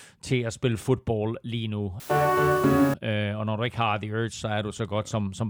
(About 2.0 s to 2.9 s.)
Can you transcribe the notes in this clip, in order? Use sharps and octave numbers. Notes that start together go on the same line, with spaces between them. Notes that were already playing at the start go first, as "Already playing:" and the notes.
D3 D4 F#4
D3 D4
C#3 C#4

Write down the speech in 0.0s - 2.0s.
til at spille fodbold lige nu.